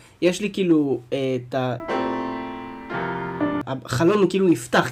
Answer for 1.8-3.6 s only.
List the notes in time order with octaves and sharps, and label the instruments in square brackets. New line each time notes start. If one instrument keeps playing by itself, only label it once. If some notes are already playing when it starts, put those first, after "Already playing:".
Already playing: [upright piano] E4
[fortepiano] A#2 A3 C4 G4
F2 C3 E3 A#3 F4
[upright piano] D4